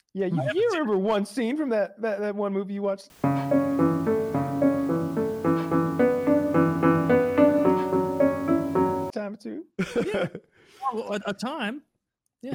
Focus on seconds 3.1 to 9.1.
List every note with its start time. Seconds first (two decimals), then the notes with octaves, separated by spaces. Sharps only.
3.24 C#3
3.51 C#4
3.79 E3
4.07 A3
4.34 C#3
4.62 C#4
4.89 E3
5.17 A3
5.45 E3
5.71 E3
5.99 B3
6.27 D4
6.54 E3
6.83 E3
7.09 B3
7.38 D4
7.65 F#3
7.92 F#3
8.20 C#4
8.48 E4
8.75 F#3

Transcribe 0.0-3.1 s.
Yeah, you, you remember one scene from that, that that one movie you watched a